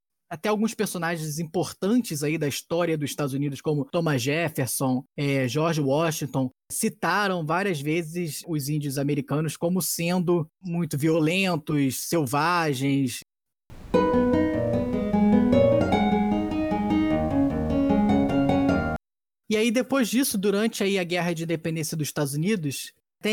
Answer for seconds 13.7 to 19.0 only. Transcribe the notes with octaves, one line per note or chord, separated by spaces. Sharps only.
D#4 B4
B3
D#4
A#2
B3
G#3
G#3
B3
A#2 C#5
D#4
F5
G#3 F#5
G#3
D#4
D#4
G#3
D#4
D#2
C#3
D#2
C#4
G#3
C#3 F#5
C#3 F5
C#4 F#5
D#2 F5